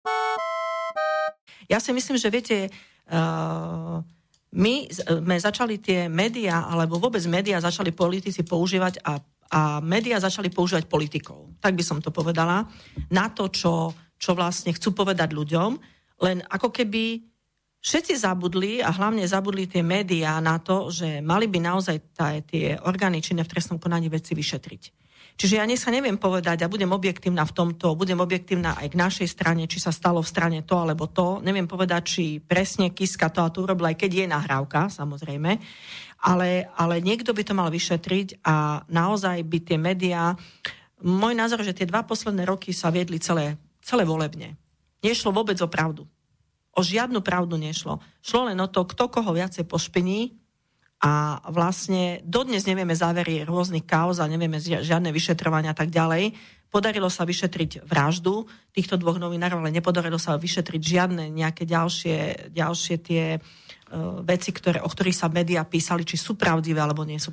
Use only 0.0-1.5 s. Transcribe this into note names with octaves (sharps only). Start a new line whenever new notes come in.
A4 F#5 C#6
E5 C6
D#5 G5